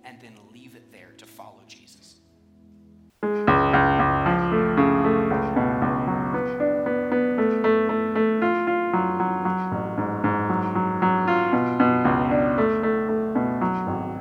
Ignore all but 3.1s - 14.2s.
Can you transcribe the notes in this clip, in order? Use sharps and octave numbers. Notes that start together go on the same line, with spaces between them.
G#3
C#2
C#2
C#2
F3
A3
C#3
A3
C#2
B2
C#2
F#3
B3
D4
B3
B3
A3
A3
A3
A3
F4
F4
F#3
F#3
F#3
A1
G#2
G#2
F#3
F#3
F#3
F4
B2
B2
C#2
D4
A3
A3
A3
B2
F#3
G#1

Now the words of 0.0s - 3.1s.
and then leave it there to follow Jesus?